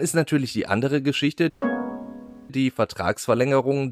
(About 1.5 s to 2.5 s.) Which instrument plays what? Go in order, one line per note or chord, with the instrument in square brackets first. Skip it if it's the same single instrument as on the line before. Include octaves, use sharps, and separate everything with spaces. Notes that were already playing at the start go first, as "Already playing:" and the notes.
[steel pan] G#3 A#3 B3 C#4 C#5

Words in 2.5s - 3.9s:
die Vertragsverlängerungen,